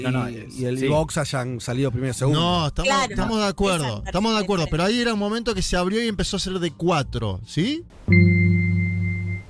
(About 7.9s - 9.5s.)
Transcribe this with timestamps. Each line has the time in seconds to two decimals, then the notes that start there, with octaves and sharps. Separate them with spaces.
8.08 G2 F3 C7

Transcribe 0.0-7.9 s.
y, No, no, y el sí. Vox hayan salido primero y segundo. No, estamos, Claro. estamos de acuerdo, Exacto, estamos de acuerdo, pero ahí era un momento que se abrió y empezó a ser de cuatro, ¿sí?